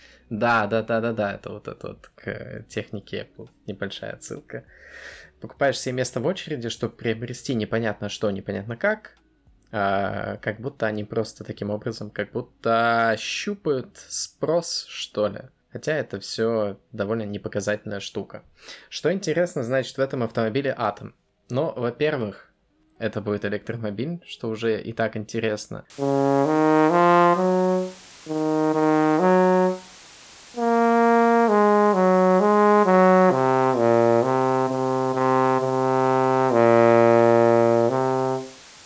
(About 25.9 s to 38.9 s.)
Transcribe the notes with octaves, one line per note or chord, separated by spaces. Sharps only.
C#3
D#3
F3
F#3
D#3
D#3
F#3
A#3
G#3
F#3
G#3
F#3
C3
A#2
C3
C3
C3
C3
A#2
C3